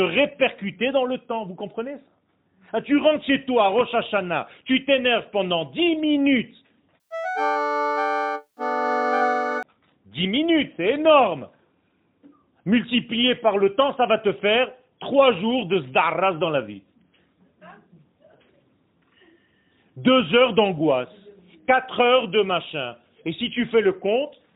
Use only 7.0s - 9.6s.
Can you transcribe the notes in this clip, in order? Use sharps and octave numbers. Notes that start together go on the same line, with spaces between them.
E5
F#5
D4 A4 G5
G5
B3 D4 A4
G5
F#5